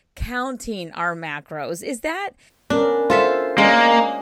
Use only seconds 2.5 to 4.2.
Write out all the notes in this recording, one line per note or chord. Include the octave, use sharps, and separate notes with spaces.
B3 C#4 D4 A#4
F4 F#4 A4 C5 E5
G#3 A#3 C#4 D5 D#5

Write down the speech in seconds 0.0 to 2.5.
counting our macros. Is that